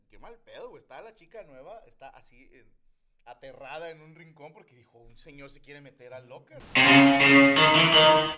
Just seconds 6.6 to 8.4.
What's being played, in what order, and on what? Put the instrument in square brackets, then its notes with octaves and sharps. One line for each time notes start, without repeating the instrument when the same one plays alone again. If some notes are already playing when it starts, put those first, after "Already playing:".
[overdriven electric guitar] C3
C#3
C#3
D#3
E3
D#3